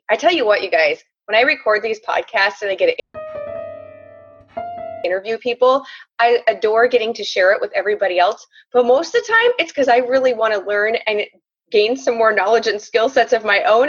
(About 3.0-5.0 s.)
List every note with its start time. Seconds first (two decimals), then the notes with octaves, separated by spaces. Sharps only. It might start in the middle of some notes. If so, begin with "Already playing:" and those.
3.14 D#5
3.35 D5
3.47 E5
3.55 D#5
4.57 F5
4.78 E5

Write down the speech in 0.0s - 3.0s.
I tell you what, you guys, when I record these podcasts and I get to